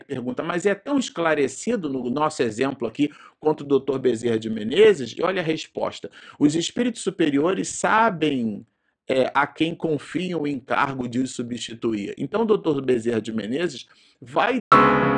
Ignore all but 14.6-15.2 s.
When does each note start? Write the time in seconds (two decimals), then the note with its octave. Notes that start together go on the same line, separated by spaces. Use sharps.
14.72 D2 C#3 G#3 B3 C#6 E6
15.02 C#3